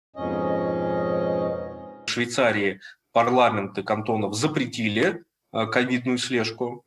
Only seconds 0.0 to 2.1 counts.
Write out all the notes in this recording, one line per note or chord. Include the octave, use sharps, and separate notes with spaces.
F2 G#2 B2 C#4 D#5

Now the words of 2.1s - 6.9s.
Швейцарии парламенты кантонов запретили э, ковидную слежку,